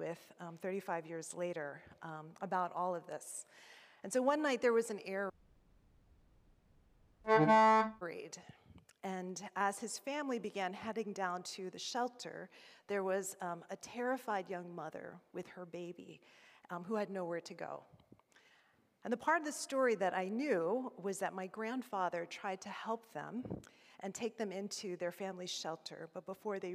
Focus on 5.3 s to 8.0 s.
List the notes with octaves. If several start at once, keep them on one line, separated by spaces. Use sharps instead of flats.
A3
D#3
A3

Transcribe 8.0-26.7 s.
raid. And as his family began heading down to the shelter, there was um, a terrified young mother with her baby um, who had nowhere to go. And the part of the story that I knew was that my grandfather tried to help them and take them into their family's shelter, but before they